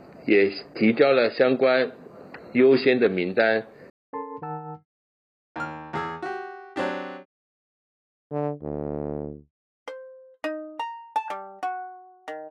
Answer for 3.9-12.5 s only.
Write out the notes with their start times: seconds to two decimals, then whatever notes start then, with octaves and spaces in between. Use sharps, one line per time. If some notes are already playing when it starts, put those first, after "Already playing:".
4.13 C#4 A4 A#4 A5 C6
4.42 D#3 D#4 A#4 F#5 A5 E6
5.56 D#2 F6
5.93 E2 G#4 E6
6.22 F#4 G4
6.76 F#3 C4 D4 G4
8.31 D3
8.63 D2
9.88 C5
10.44 D#4
10.79 A#5
11.16 A5
11.30 G3
11.63 F#4
12.28 D#3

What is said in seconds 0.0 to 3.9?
也提交了相关优先的名单，